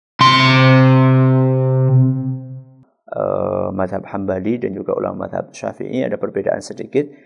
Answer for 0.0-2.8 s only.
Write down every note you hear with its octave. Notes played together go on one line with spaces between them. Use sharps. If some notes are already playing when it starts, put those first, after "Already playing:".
C3 C6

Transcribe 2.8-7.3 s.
uh, madhab Hambali dan juga ulama madhab Syafi'i. Ada perbedaan sedikit